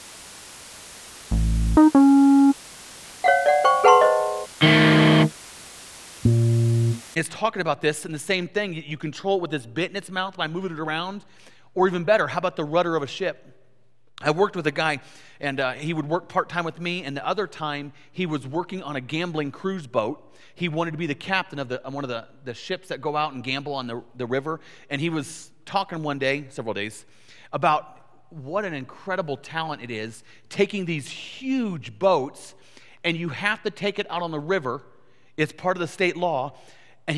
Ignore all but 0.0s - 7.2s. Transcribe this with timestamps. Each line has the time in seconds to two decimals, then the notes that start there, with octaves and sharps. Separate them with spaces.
1.31 A1
1.77 D#4
1.95 C#4
3.24 C#5 F5 F#5
3.46 D5 F#5
3.64 C5 G5 C#6
3.84 G#4 B4 F#5 A5 B5 C6
4.01 C5 D#5
4.63 D#3 A3
6.25 A#2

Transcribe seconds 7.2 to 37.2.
it's talking about this, and the same thing. You, you control it with this bit in its mouth by moving it around. Or even better, how about the rudder of a ship? I worked with a guy, and uh, he would work part time with me, and the other time he was working on a gambling cruise boat. He wanted to be the captain of the, one of the, the ships that go out and gamble on the, the river. And he was talking one day, several days, about what an incredible talent it is taking these huge boats, and you have to take it out on the river. It's part of the state law. And